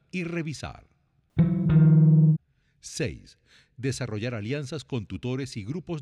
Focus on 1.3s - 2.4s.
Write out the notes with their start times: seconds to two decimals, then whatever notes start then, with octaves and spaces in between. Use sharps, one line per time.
1.39 E3 F#3
1.69 D#3 F3